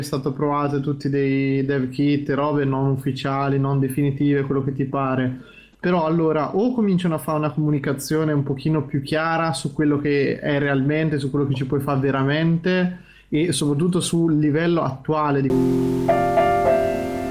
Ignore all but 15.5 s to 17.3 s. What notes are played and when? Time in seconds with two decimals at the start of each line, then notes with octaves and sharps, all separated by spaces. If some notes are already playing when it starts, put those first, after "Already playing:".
Already playing: C3 F3
16.08 D5 F5
16.37 D5 F5
16.65 C5 E5